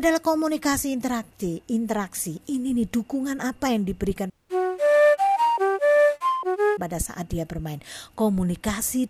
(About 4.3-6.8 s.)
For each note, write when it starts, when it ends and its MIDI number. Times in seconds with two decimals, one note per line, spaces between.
4.51 4.70 66
4.80 5.13 74
5.19 5.36 79
5.38 5.59 82
5.59 5.79 67
5.80 6.07 74
6.23 6.42 84
6.44 6.56 66
6.57 6.71 68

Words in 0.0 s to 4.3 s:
adalah komunikasi interaksi. Interaksi ini nih dukungan apa yang diberikan